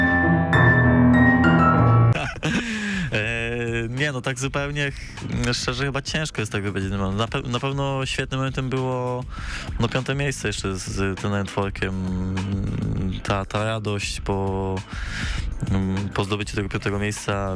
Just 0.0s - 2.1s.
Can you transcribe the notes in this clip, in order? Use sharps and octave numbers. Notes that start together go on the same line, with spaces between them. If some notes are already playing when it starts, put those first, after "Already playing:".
Already playing: F2 A6
E3
E1 A6
E2
F2 A#6
E3 F6
E6
A#1